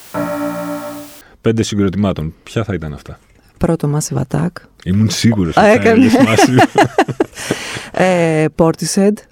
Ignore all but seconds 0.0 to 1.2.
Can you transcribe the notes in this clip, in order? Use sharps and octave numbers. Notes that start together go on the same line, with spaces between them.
A#1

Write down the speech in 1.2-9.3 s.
Πέντε συγκροτημάτων. Ποια θα ήταν αυτά; Πρώτο Massive Attack. Ήμουν σίγουρος ότι Α, θα έκανε. έλεγες Massive. Ε, Portishead.